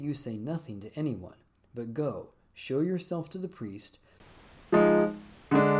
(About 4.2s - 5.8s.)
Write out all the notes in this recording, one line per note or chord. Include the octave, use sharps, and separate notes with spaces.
F3 G#3 D#4
D3 G#3 D4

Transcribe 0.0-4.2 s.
you say nothing to anyone, but go, show yourself to the priest,